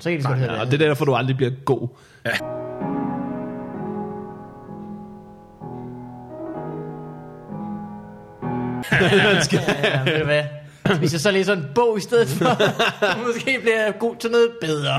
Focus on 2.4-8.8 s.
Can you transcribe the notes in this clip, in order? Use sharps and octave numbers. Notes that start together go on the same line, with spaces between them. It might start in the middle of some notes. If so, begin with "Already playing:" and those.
Already playing: E2 B2 D#4
F#2 C#3 E3 C#4
B3
C#4
D#4
G#2 E3 F#4
G#4
F#4
G#2 E3
E2 B2
D#4
E4
F#4
E2 D#3 G#4
G#2 E3
E2 B2